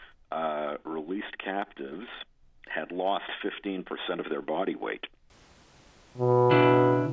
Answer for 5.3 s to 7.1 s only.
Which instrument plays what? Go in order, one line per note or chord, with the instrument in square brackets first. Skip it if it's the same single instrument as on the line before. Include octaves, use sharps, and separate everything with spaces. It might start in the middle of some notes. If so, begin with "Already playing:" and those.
[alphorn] B2
[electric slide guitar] C#3 D4 E4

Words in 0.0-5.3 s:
uh, released captives had lost 15% of their body weight.